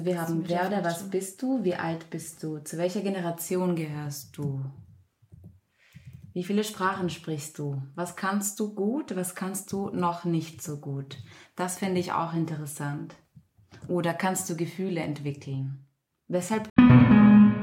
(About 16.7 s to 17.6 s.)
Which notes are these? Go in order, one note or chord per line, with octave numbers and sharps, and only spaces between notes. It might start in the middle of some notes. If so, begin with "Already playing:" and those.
B3
B2
A#2
G#3